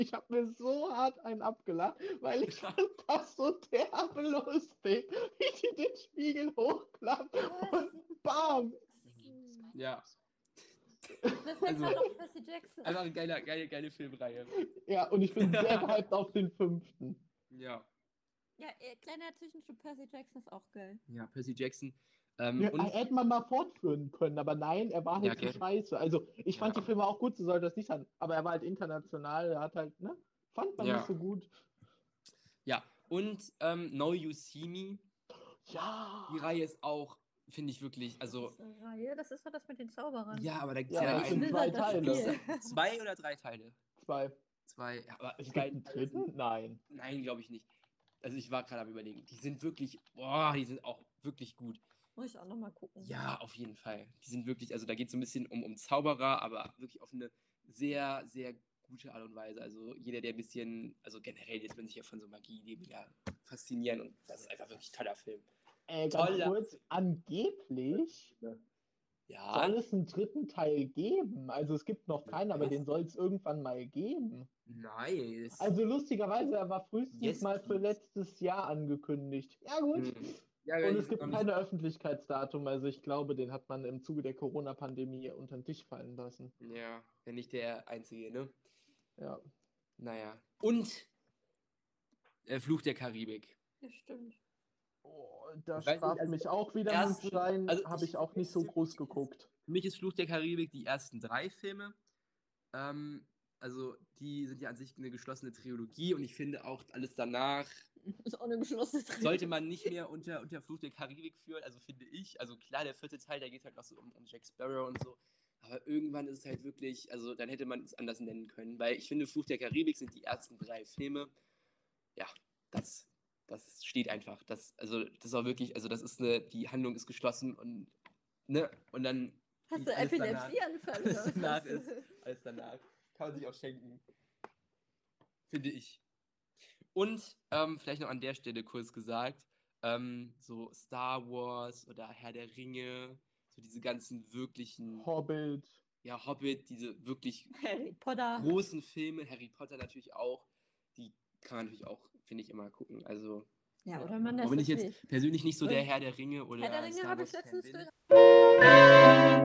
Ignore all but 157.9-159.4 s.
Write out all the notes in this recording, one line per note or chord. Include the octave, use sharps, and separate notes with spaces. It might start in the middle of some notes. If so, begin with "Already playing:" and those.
F4 A#4 C#5
C#3 E4 C5 C#5 A6
C4